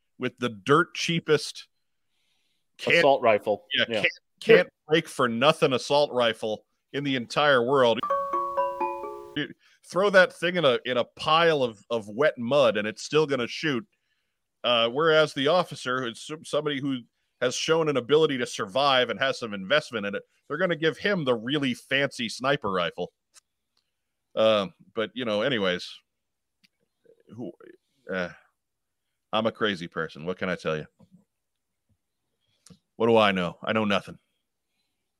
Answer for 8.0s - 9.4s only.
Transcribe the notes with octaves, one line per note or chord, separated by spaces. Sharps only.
D6
C#5 C#6
F4 C#6
C#5 B5
F4 A5
G#4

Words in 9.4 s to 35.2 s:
You throw that thing in a in a pile of of wet mud, and it's still going to shoot. Uh, whereas the officer, who's somebody who has shown an ability to survive and has some investment in it, they're going to give him the really fancy sniper rifle. Uh, but you know, anyways, who uh, I'm a crazy person. What can I tell you? What do I know? I know nothing.